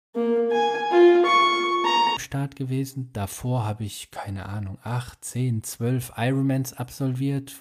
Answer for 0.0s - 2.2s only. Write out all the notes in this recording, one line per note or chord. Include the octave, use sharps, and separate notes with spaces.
A#3
G#5
F4
C#6
A#5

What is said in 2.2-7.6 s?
Start gewesen. Davor habe ich, keine Ahnung, 8, 10, 12 Ironmans absolviert,